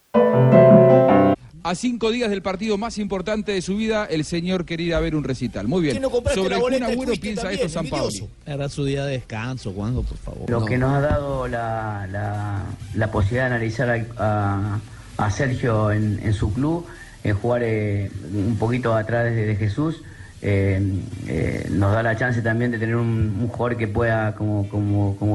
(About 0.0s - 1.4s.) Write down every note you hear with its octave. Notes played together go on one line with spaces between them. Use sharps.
A3 B4 D5
C3
F#3 C5 E5
F#3
C4
G2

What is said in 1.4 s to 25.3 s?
a cinco días del partido más importante de su vida, el señor quería ir a ver un recital. Muy bien. ¿Qué no Sobre el Kun Agüero piensa también, esto San Pablo. Era su día de descanso, Juanjo, por favor. Lo No. que nos ha dado la, la- la posibilidad de analizar a, a- a Sergio en, en su club, en jugar eh, un poquito atrás de, de Jesús, eh, eh, nos da la chance también de tener un, jugador que pueda, como, como, como